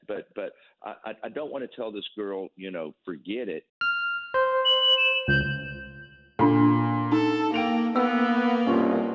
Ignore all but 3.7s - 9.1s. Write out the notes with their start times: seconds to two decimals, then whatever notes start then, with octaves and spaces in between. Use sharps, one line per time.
3.81 F6
4.34 C5
4.65 F#7
4.97 E7
5.28 C#2 G6
6.39 A#2 D4 F4 A4
7.12 D#4 A4
7.54 A#3 G5 D7 F7
7.96 A#3 B3 E6
8.66 C2 G2 B2 B3 C#4 F4